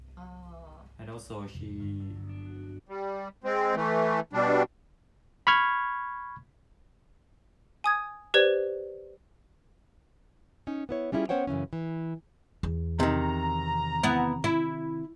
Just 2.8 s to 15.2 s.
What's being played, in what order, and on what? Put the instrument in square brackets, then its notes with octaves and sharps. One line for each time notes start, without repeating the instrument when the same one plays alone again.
[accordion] G3
G#3 C4
E3 A3
B2 G3 D4
[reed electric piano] B5 C#6 F6 G#6
[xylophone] G#5 D#6 G#6
G4 B4 C5 D5 G#6
[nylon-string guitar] C#4 D#4
B3 E4 C#5
G3 C#4 D4 E4 F4 G#4
B3 C#4 C5 C#5 F#5 G5
F#2 C#3 E3 C#4
E3
[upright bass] E2
[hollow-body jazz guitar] C3 D#3 [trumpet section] A#5
[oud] B3 E4
E4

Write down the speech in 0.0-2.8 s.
Ah. And also he